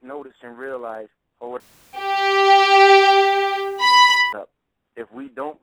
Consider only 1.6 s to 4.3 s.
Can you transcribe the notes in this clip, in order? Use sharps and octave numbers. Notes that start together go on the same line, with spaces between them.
G4
B5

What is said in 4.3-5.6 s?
up, if we don't